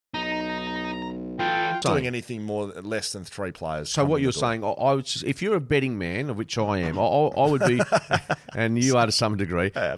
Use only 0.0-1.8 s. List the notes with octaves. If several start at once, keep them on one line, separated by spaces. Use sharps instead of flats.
B1 D#4 A#5
E3 F4 A4 G5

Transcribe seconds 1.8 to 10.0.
doing anything more less than three players. So what you're saying, I, I would, if you're a betting man, of which I am, I, I would be, and you are to some degree. I.